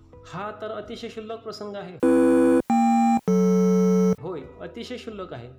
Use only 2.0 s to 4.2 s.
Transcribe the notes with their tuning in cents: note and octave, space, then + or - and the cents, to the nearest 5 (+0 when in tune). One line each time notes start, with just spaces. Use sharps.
C4 +0 E4 +25 B4 +0
A#3 +0 G5 +20
F#3 +0 A4 +0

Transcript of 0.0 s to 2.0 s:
हा तर अतिशय क्षुल्लक प्रसंग आहे.